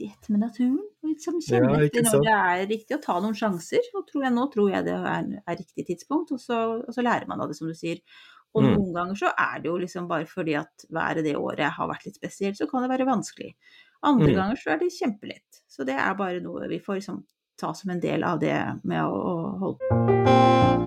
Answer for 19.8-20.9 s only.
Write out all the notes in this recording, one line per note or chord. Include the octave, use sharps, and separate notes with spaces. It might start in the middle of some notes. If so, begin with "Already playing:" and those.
Already playing: C5
A#2
G4
A#2 C4
F4
A#1